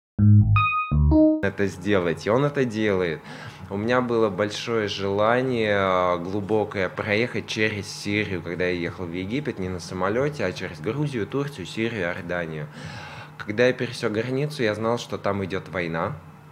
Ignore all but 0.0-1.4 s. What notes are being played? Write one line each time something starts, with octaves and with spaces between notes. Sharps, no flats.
G#2
G#1
D#6
D2
D#4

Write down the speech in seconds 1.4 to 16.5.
это сделать, и он это делает. У меня было большое желание э, глубокое проехать через Сирию, когда я ехал в Египет, не на самолете, а через Грузию, Турцию, Сирию, Иорданию. Когда я пересек границу, я знал, что там идет война.